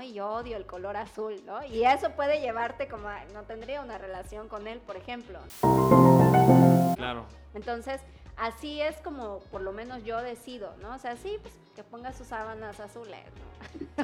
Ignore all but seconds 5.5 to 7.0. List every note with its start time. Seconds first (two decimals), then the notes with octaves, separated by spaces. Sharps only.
5.63 C2 A#5
5.77 C6
5.91 C3 F3 C6
6.05 A#5
6.19 C2 A5
6.34 F#5
6.48 C3 F3 F#5
6.62 F5